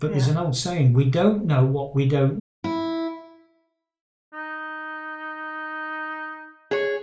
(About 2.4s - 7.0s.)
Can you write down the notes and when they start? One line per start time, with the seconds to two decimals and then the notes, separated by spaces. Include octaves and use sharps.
2.64 E4
4.33 D#4
6.71 G#4 C#5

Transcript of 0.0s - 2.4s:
but there's an old saying: we don't know what we don't